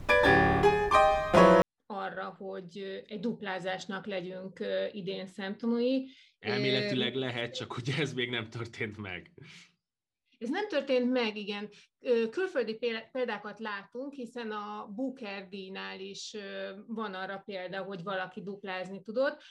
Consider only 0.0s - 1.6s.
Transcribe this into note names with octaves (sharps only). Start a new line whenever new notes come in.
B4 D5 G#6 D7
D1 C#4 G4 G#6 A6
G#4 G#5
D#5 G5 C6 D6
F3 F#3 E4 B4 C#5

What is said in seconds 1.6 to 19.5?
arra, hogy egy duplázásnak legyünk idén szemtanúi. Elméletileg lehet, csak ugye ez még nem történt meg. Ez nem történt meg, igen. Külföldi példákat látunk, hiszen a Booker díjnál is van arra példa, hogy valaki duplázni tudott.